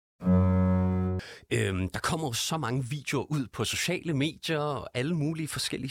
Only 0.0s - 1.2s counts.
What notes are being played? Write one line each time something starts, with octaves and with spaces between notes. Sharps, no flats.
F#2 F#3